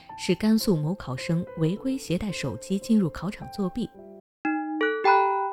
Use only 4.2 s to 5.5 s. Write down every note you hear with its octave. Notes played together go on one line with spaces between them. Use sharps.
D#4
A4 F#6
G4 G5 A#5 B5 F#6